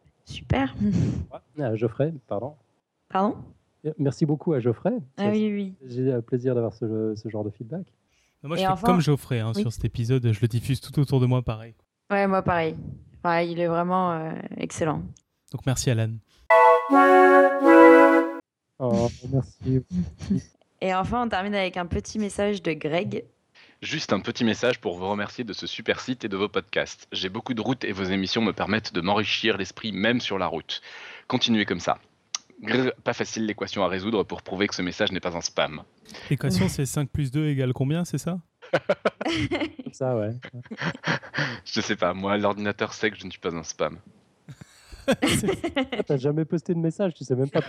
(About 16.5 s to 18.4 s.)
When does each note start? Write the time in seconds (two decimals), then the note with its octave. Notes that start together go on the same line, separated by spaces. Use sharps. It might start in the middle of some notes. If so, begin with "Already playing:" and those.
Already playing: B4 E5 A5 C#6
16.89 C#4 F#4 C#5
17.60 C#4 E4 B4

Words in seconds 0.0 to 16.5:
Super. Ah, Geoffrey, pardon. Pardon? Merci beaucoup à Geoffrey. Ah oui, oui. J'ai le plaisir d'avoir ce, ce genre de feedback. Moi, je fais enfin- comme Geoffrey hein, Oui. sur cet épisode, je le diffuse tout autour de moi pareil. Ouais, moi, pareil. Pareil, il est vraiment euh, excellent. Donc merci Alan.